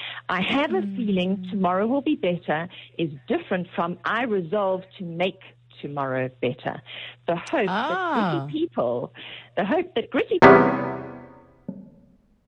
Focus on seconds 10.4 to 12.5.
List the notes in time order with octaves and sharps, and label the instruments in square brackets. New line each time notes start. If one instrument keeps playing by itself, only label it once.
[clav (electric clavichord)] E2 C3 G3 B3 C#4